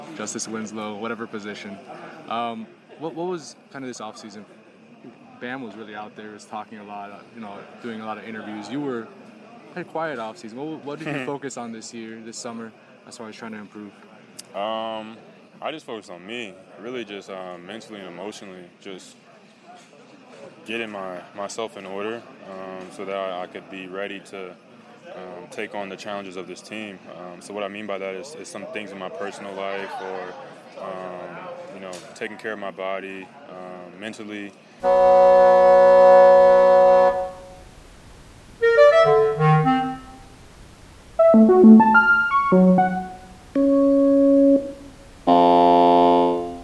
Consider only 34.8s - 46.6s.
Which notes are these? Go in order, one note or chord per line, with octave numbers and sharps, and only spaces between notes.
F#3 B3
A#4
D5
E5
D3
D#3
C4
E5
A3
F#4
A3
A5
F6
C#6
F#3
F#5
C#4
F2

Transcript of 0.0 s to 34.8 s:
Justice Winslow, whatever position. Um, what, what was kind of this offseason? Bam was really out there, was talking a lot, you know, doing a lot of interviews. You were kind of quiet offseason. What, what did you focus on this year, this summer, as far as trying to improve? Um, I just focused on me, really just um, mentally and emotionally, just getting my myself in order um, so that I, I, could be ready to um, take on the challenges of this team. Um, so what I mean by that is, is, some things in my personal life or um, you know taking care of my body um, mentally